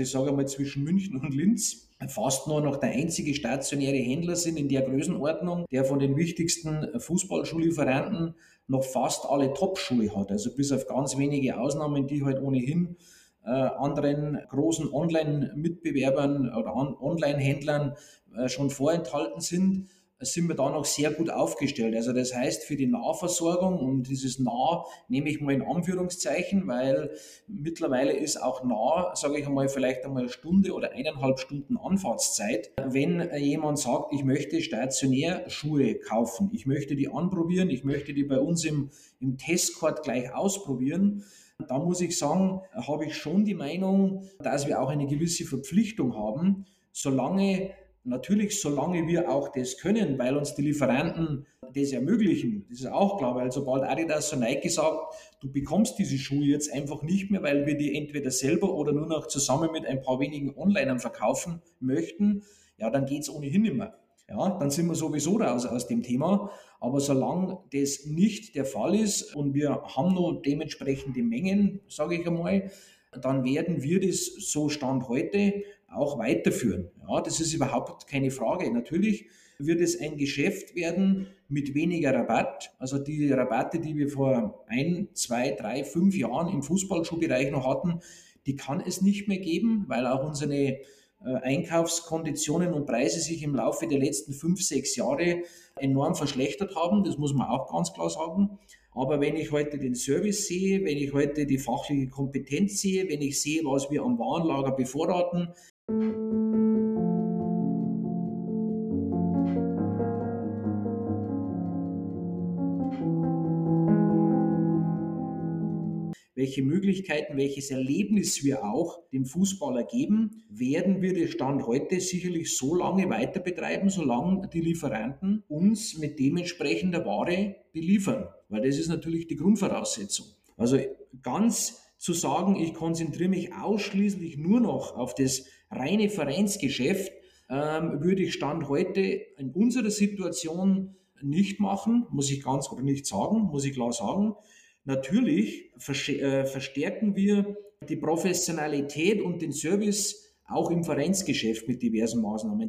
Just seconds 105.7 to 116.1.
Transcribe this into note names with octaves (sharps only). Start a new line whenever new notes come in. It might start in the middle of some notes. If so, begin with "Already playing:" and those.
A3
A3
A3
A3
A3
F3
F3
F3
C#3
C#3
F3
F3
A3
A3
F#2
F3
C#4
A#3
G#2
A#3
A#3
G#2
G#2
A#3
G#2
C#4
F3
C#4
G#2
F3
F3
C#4
C4
E3
C4
E3
E3
G#3
E3
C4
E3
E3
E3
C4
E3
G#3
G#3